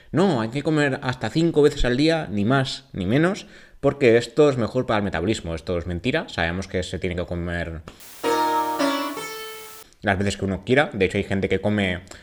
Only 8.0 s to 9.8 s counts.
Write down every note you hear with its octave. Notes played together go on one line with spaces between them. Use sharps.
A#2 D#4 A#4
C#4 D4 E4
A4